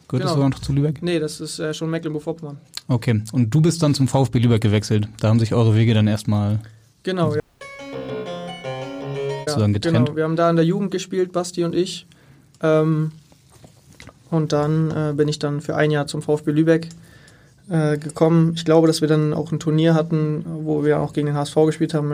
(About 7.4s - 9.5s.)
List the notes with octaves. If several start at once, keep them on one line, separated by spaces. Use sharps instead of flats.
C#5
C#4
C2
B1
F3
F#5
C3
C#4
C#2
C#3
D#4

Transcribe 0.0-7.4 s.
Gehört das Genau. sogar noch zu Lübeck? Nee, das ist äh, schon Mecklenburg-Vorpommern. Okay. Und du bist dann zum VfB Lübeck gewechselt. Da haben sich eure Wege dann erstmal Genau, ja.